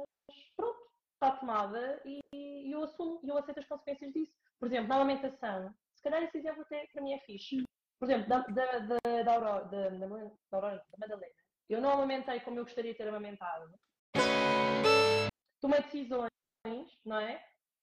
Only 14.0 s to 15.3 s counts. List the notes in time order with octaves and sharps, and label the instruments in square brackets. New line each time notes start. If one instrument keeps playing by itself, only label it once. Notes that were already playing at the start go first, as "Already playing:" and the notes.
[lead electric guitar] A3 F#4 [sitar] C#4 B4 [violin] D#5
[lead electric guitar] G#2 D5 [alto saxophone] A4 [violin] E6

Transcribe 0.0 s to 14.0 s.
mas pronto, está tomada e, e eu assumo e eu aceito as consequências disso. Por exemplo, na alimentação, se calhar esse exemplo até para mim é fixe. Por exemplo, da, da, da, da, Aurora, da, da, da Madalena, eu não amamentei como eu gostaria de ter amamentado.